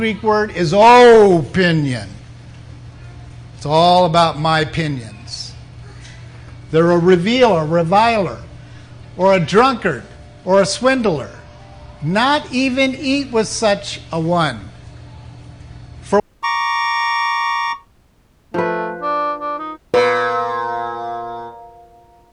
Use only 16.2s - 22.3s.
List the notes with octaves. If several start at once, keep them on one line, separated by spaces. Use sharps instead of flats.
A#5 C#6 D6
F3 A3 B4
D4
D4
D#4
A#2 B4